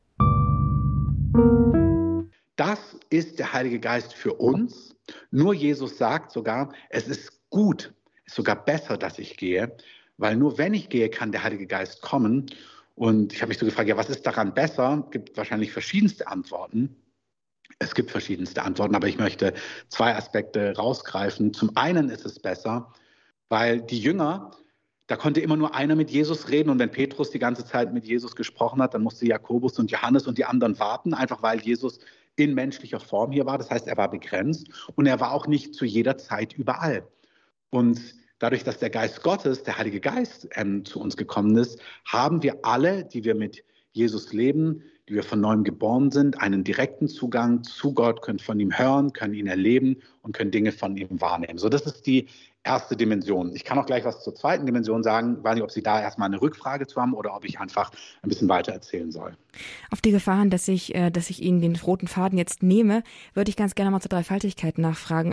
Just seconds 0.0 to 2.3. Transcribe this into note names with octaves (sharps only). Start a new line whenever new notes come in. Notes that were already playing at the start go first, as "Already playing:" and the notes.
G1 C#2 G2 A#2 D6
A#3 B3 A#4
F#2 E4